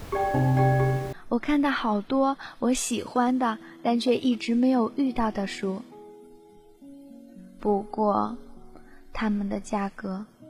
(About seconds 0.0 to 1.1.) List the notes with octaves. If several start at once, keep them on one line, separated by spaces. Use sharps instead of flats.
G4 D5 G5
C3 D#4
G4 D5 G5
G4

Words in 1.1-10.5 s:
我看到好多我喜欢的，但却一直没有遇到的书。不过。他们的价格